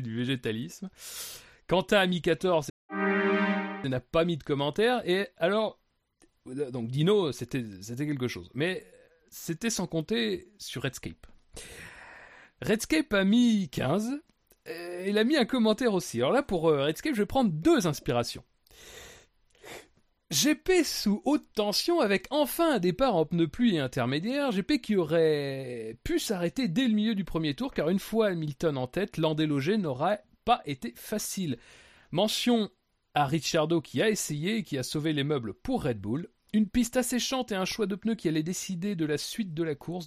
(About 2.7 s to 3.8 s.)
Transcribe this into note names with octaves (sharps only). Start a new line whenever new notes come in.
G3 G#3 D#4 G4